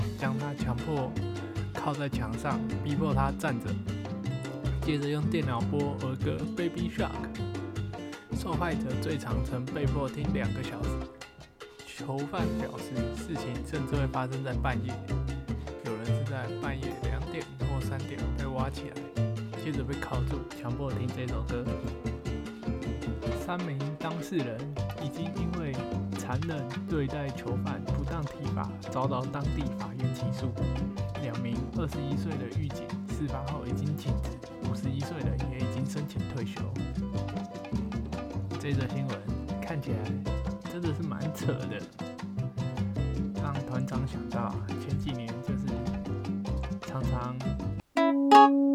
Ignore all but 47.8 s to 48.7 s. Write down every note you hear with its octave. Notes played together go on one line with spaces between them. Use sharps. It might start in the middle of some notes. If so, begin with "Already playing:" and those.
C#4 E4
G#4 C#5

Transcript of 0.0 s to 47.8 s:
将他强迫靠在墙上，逼迫他站着，接着用电脑播儿歌《Baby Shark》。受害者最长曾被迫听两个小时。囚犯表示，事情甚至会发生在半夜，有人是在半夜两点或三点被挖起来，接着被铐住，强迫听这首歌。三名当事人已经因为残忍对待囚犯、不当体罚遭到当地法院起诉。两名二十一岁的狱警事发后已经请职，五十一岁的也已经申请退休。这则新闻看起来真的是蛮扯的，让团长想到前几年就是常常